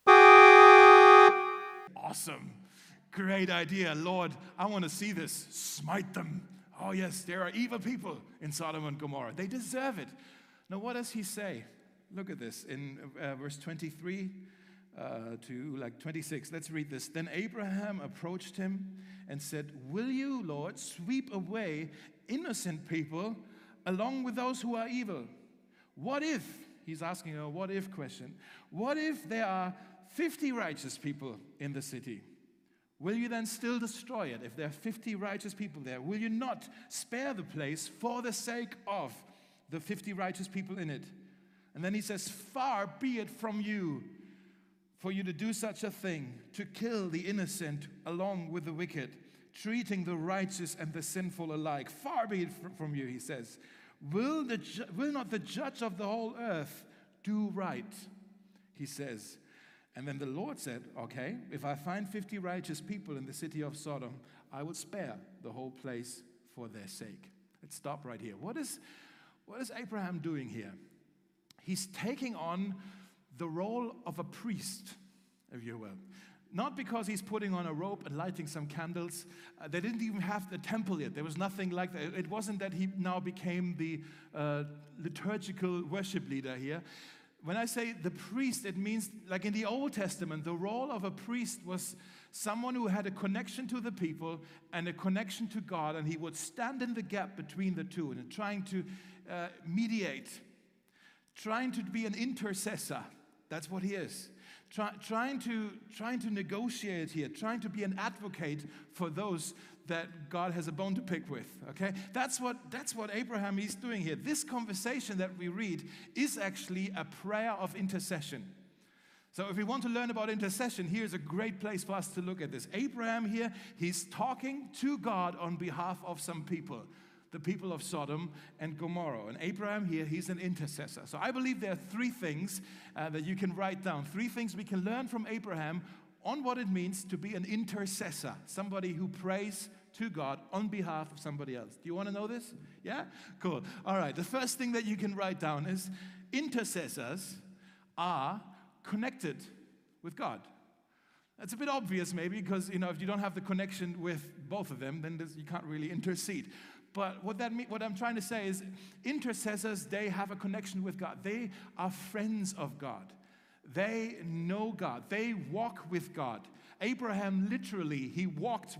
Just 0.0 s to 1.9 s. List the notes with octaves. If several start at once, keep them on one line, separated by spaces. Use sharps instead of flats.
F#4 G#4 G5 D6 D#6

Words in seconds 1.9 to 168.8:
Awesome? Great idea, Lord. I want to see this. Smite them. Oh, yes, there are evil people in Sodom and Gomorrah. They deserve it. Now, what does he say? Look at this in uh, verse 23 uh, to like 26. Let's read this. Then Abraham approached him and said, Will you, Lord, sweep away innocent people along with those who are evil? What if, he's asking a what if question, what if there are 50 righteous people in the city? Will you then still destroy it if there are 50 righteous people there? Will you not spare the place for the sake of the 50 righteous people in it? And then he says, Far be it from you for you to do such a thing, to kill the innocent along with the wicked, treating the righteous and the sinful alike. Far be it from you, he says. Will, the, will not the judge of the whole earth do right? He says. And then the Lord said, Okay, if I find 50 righteous people in the city of Sodom, I will spare the whole place for their sake. Let's stop right here. What is, what is Abraham doing here? He's taking on the role of a priest, if you will. Not because he's putting on a robe and lighting some candles. Uh, they didn't even have the temple yet. There was nothing like that. It wasn't that he now became the uh, liturgical worship leader here. When I say the priest, it means like in the Old Testament, the role of a priest was someone who had a connection to the people and a connection to God, and he would stand in the gap between the two and trying to uh, mediate, trying to be an intercessor. That's what he is. Try, trying, to, trying to negotiate here, trying to be an advocate for those that God has a bone to pick with. Okay? That's what, that's what Abraham is doing here. This conversation that we read is actually a prayer of intercession. So, if we want to learn about intercession, here's a great place for us to look at this. Abraham here, he's talking to God on behalf of some people, the people of Sodom and Gomorrah. And Abraham here, he's an intercessor. So, I believe there are three things uh, that you can write down, three things we can learn from Abraham on what it means to be an intercessor, somebody who prays to God on behalf of somebody else. Do you want to know this? Yeah? Cool. All right. The first thing that you can write down is intercessors are connected with God. That's a bit obvious, maybe, because you know if you don't have the connection with both of them, then you can't really intercede. But what that mean, what I'm trying to say is, intercessors they have a connection with God. They are friends of God. They know God. They walk with God. Abraham literally, he walked